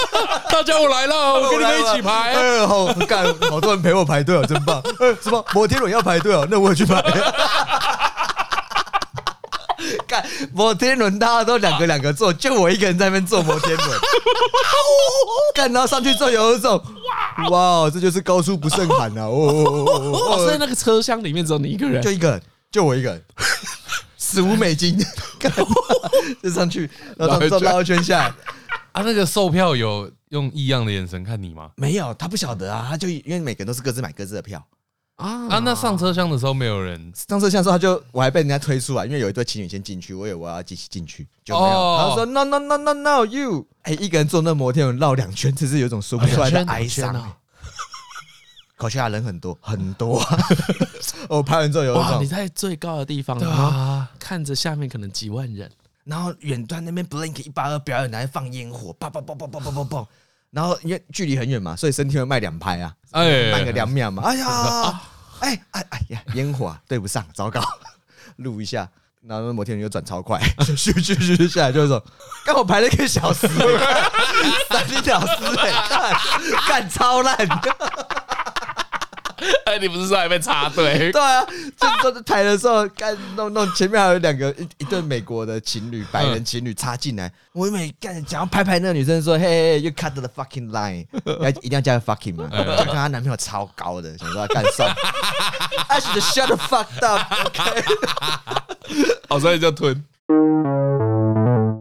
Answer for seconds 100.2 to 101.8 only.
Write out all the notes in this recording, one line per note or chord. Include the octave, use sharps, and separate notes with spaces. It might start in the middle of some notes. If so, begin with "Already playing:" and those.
D#3
C#3
A2
A2
B2
A2